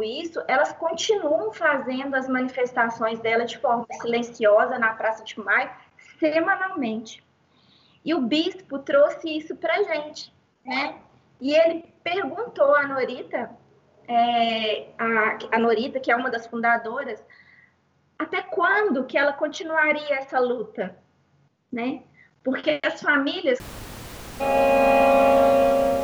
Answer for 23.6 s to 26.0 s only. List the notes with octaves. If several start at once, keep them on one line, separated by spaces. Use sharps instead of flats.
G3 G#3 A#3 C4 C#4